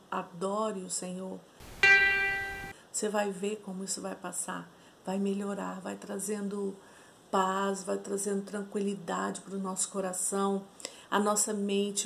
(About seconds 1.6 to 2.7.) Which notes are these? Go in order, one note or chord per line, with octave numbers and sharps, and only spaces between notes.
G4